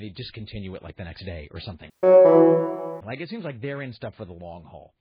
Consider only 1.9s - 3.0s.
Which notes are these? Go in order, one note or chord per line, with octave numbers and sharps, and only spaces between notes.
F#3
E3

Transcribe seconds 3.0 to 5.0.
Like it seems like they're in stuff for the long haul.